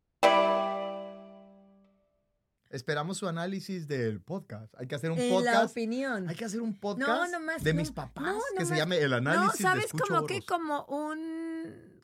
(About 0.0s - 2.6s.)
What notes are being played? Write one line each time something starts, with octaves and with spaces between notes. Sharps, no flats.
G3 E4 D5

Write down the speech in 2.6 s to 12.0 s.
Esperamos su análisis del podcast. Hay que hacer un En la podcast. opinión. Hay que hacer un No, podcast nomás. de no- mis papás no, que se llame El análisis No, ¿sabes? de como que como un.